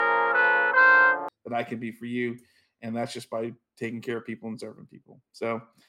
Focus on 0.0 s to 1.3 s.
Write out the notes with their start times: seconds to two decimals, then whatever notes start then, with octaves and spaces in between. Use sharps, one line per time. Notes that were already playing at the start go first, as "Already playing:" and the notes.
Already playing: C#3 F3 A#3 G#4 A#4
0.33 A4 B4
0.73 F#2 D3 F3 A#4 C5